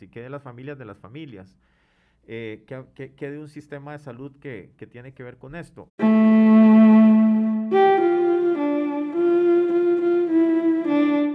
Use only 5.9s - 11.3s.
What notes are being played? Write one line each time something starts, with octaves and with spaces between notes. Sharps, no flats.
A3
G4
F4
D4
F4
F4
F4
E4
D4